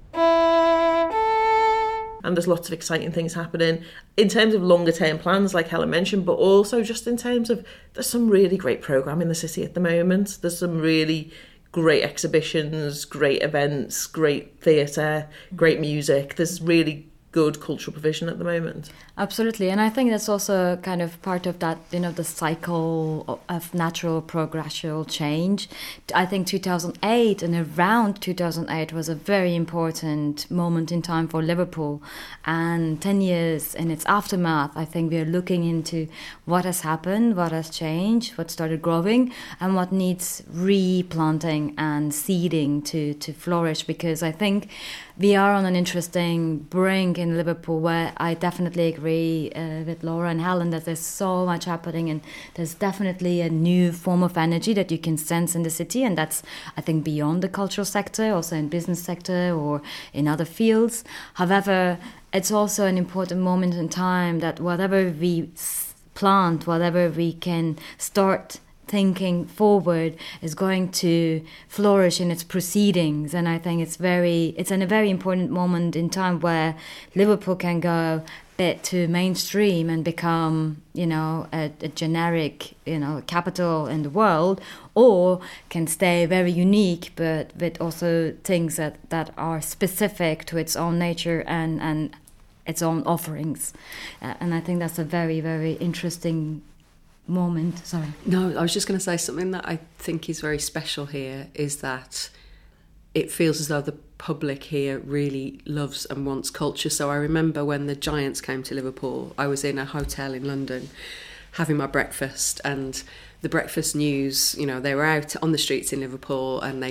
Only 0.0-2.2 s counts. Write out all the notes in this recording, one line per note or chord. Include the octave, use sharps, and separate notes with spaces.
E4
A4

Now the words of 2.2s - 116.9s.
and there's lots of exciting things happening in terms of longer term plans, like Helen mentioned, but also just in terms of there's some really great program in the city at the moment. There's some really great exhibitions, great events, great theatre, great music. There's really good cultural provision at the moment. Absolutely, and I think that's also kind of part of that, you know, the cycle of natural progressional change. I think 2008 and around 2008 was a very important moment in time for Liverpool, and 10 years in its aftermath, I think we are looking into what has happened, what has changed, what started growing, and what needs replanting and seeding to to flourish. Because I think we are on an interesting brink in Liverpool where I definitely agree uh, with Laura and Helen that there's so much happening, and there's definitely a new form of energy that you can sense in the city, and that's I think beyond the cultural sector, also in business sector or in other fields. However, it's also an important moment in time that whatever we plant, whatever we can start thinking forward is going to flourish in its proceedings and i think it's very it's in a very important moment in time where liverpool can go bit too mainstream and become, you know, a, a, generic, you know, capital in the world, or can stay very unique, but with also things that, that are specific to its own nature and, and its own offerings. Uh, and I think that's a very, very interesting moment. Sorry. No, I was just going to say something that I think is very special here is that it feels as though the public here really loves and wants culture. So I remember when the Giants came to Liverpool, I was in a hotel in London having my breakfast and the breakfast news, you know, they were out on the streets in Liverpool and they